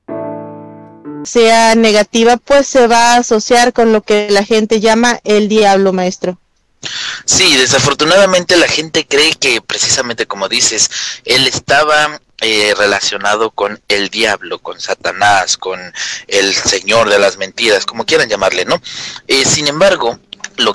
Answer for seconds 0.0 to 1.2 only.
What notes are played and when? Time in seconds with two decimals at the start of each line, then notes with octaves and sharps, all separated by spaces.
0.08 A2 E3 A3 D4
1.05 D3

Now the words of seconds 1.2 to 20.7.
sea negativa pues se va a asociar con lo que la gente llama el diablo maestro. Sí, desafortunadamente la gente cree que precisamente como dices, él estaba eh, relacionado con el diablo, con Satanás, con el Señor de las mentiras, como quieran llamarle, ¿no? Eh, sin embargo, lo